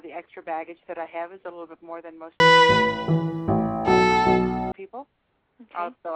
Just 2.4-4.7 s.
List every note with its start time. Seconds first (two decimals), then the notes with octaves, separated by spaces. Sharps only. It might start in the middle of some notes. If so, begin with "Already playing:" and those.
Already playing: E3 B4
2.69 A1
3.08 E3
3.48 A1
3.86 B1 A4
4.26 B1